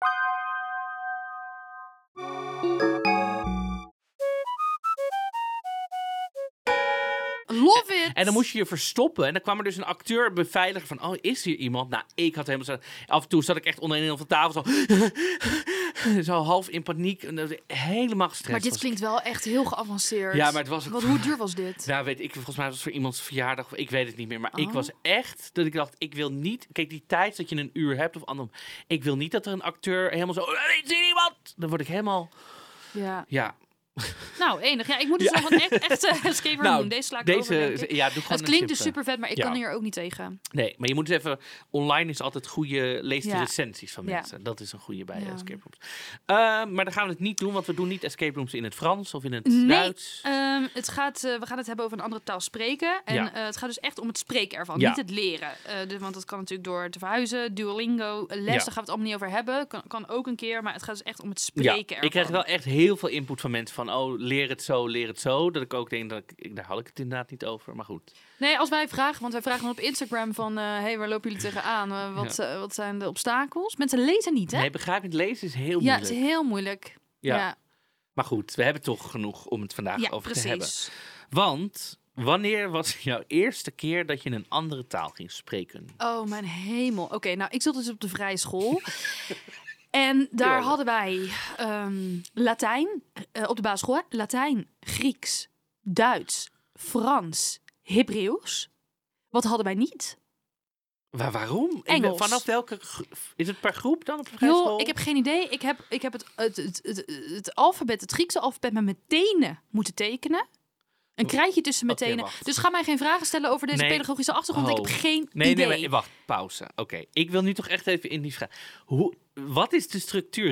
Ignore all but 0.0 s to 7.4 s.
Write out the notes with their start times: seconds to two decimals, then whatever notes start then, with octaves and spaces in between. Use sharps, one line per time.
0.02 F#5 C6 D#6 G6
2.17 C#3 F#4 D6
2.63 F4
2.80 E4 A4 C#5 E6 G#6
3.05 A2 G3 C#5 F#5 G#5 D#6
3.43 A#1 F#3 D6
4.20 C#5
4.46 B5
4.58 D#6
4.84 E6
4.98 C#5
5.11 G5
5.33 A#5
5.64 F#5
5.91 F#5
6.36 C#5
6.67 A#4 B4 C#5 G#5 D7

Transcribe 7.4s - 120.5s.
Love it. En dan moest je je verstoppen. En dan kwam er dus een acteur beveiliger van... Oh, is hier iemand? Nou, ik had helemaal. Af en toe zat ik echt onderin op de tafel zo... zo half in paniek. Helemaal gestrest. Maar dit klinkt wel echt heel geavanceerd. Ja, maar het was Wat, hoe duur was dit? ik. Nou, weet ik, volgens mij was het voor iemands verjaardag. of Ik weet het niet meer. Maar ik Oh. was echt... Dat ik dacht, ik wil niet... Kijk, die tijd dat je een uur hebt of andersom... Ik wil niet dat er een acteur helemaal zo... "Eh, Ik zie iemand! Dan word ik helemaal... Ja. Ja. Nou, enig. Ja, ik moet dus nog een echt, echte escape room doen. Deze sla ik over, denk ik. ja, doe gewoon Het klinkt dus super vet, maar ik Ja. kan hier ook niet tegen. Nee, maar je moet dus even... Online is altijd goede... Lees de recensies van mensen. Dat is een goede bij escape rooms. Ehm, maar dan gaan we het niet doen, want we doen niet escape rooms in het Frans of in het Nee, Duits. Ehm, het gaat, eh, we gaan het hebben over een andere taal spreken. En eh, het gaat dus echt om het spreken ervan, niet het leren. Eh, dus, want dat kan natuurlijk door te verhuizen, Duolingo, les, daar gaan we het allemaal niet over hebben. Kan, kan ook een keer, maar het gaat dus echt om het spreken ja, ervan. ik krijg wel echt heel veel input van mensen van, oh, leer het zo, leer het zo. Dat ik ook denk, dat ik, daar had ik het inderdaad niet over, maar goed. Nee, als wij vragen, want wij vragen op Instagram van... eh hey, waar lopen jullie tegenaan? Eh, wat, eh, wat zijn de obstakels? Mensen lezen niet, hè? Nee, begrijpend lezen is heel ja, moeilijk. het is heel moeilijk. Ja. ja, Maar goed, we hebben toch genoeg om het vandaag ja, over precies. te hebben. Want, wanneer was jouw eerste keer dat je een andere taal ging spreken? Oh, mijn hemel. Oké, nou, ik zat dus op de vrije school. en daar hadden wij ehm, Latijn, eh, op de basisschool? Latijn, Grieks, Duits, Frans, Hebreeuws. Wat hadden wij niet? Waar, waarom? Ik ben- Engels. vanaf welke... Is het per groep dan op de Joh, ik heb geen idee. Ik heb, ik heb het, het, het, het, het alfabet, het Griekse alfabet met mijn tenen moeten tekenen. Een krijtje tussen mijn Oké, tenen. wacht. Dus ga mij geen vragen stellen over deze Nee. pedagogische achtergrond. Ik Oh. heb geen Nee, idee. nee, maar wacht, pauze. Oké, ik wil nu toch echt even in die vraag. Hoe, wat is de structuur?